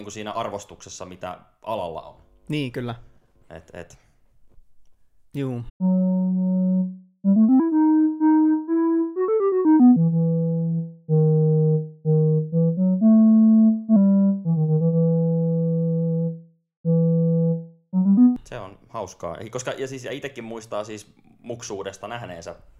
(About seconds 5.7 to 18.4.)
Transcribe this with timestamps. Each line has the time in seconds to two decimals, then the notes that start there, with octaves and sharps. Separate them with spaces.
5.80 F#3
7.24 G3
7.36 A3
7.49 C4
7.60 E4
7.72 D#4
8.20 D#4
8.68 E4
9.16 F#4
9.28 A4
9.40 G4
9.52 F#4
9.65 D#4
9.80 B3
9.96 E3
10.12 E3
11.08 D#3
12.05 D#3
12.52 E3
12.77 F#3
13.01 A3
13.88 A3
13.96 G3
14.45 E3
14.57 D#3
14.68 D#3
14.81 E3
14.93 E3
16.84 E3
17.93 F#3
18.05 G3
18.17 B3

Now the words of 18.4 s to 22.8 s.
se on hauskaa. Koska, ja siis ja itsekin muistaa siis muksuudesta nähneensä